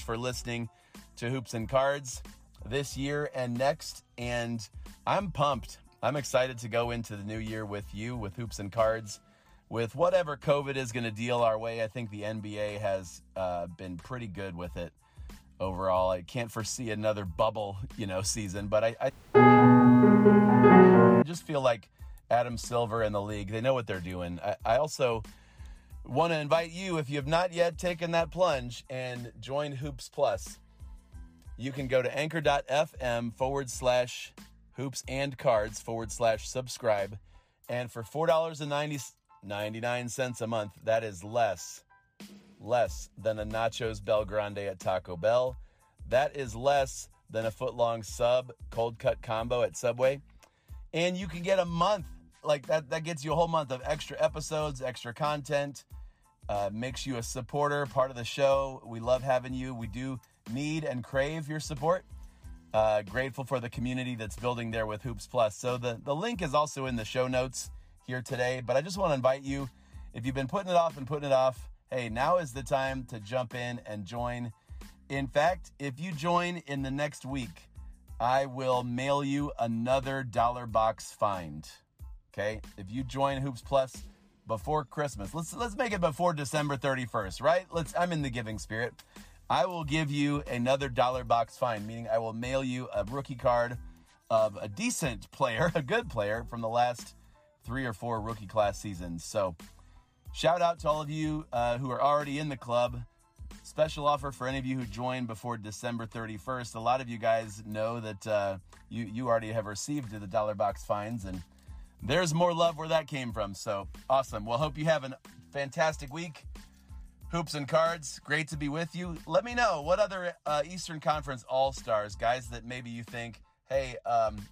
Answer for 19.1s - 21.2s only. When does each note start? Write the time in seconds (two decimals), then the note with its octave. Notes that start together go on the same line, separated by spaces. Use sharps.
19.34 B2 G#4
19.57 B2
19.80 B2
20.03 G#3
20.25 G#3
20.48 B2
20.63 G#4
20.70 F#3 F#4
20.93 A#2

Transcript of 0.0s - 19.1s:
for listening to Hoops and Cards this year and next. And I'm pumped. I'm excited to go into the new year with you with hoops and cards. With whatever COVID is going to deal our way, I think the NBA has uh, been pretty good with it overall. I can't foresee another bubble, you know, season, but I, I